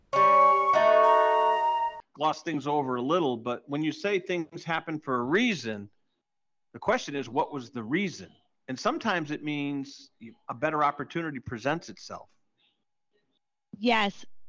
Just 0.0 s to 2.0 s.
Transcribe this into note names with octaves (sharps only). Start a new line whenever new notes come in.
G3 C#4 C#6
A3 D#4 F#4
A#5